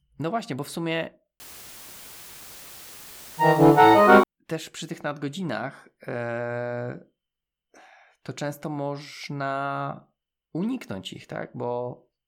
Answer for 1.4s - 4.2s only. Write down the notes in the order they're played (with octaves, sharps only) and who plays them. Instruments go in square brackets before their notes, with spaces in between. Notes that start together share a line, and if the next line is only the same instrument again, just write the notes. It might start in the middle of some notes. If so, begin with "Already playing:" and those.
[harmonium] D#3 E3 A#5
D3 E3
A2 A4 F#5 A#5
G#3 D#5
G3 G#3 C4 F#4 A#4 F#5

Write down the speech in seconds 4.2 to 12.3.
też przy tych nadgodzinach eee, to często można uniknąć ich, tak? Bo